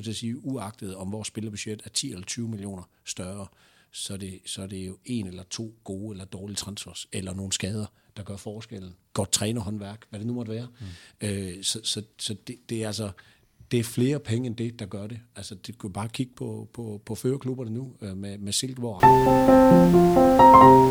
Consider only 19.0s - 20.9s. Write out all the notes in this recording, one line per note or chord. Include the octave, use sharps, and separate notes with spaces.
C3 A5
C4
C4
F3
F4
C4
C4 A#5
C6
C3 A#5